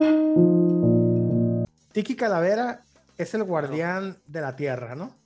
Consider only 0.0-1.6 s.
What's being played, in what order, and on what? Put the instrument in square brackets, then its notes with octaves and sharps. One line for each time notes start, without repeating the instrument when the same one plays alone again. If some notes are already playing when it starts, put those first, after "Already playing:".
Already playing: [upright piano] D#4
F3
A#2
A#2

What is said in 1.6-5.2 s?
Tiki Calavera es el guardián de la tierra, ¿no?